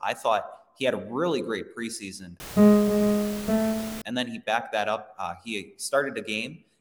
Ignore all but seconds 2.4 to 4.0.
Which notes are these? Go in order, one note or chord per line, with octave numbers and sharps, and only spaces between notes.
G#3
G#3
A3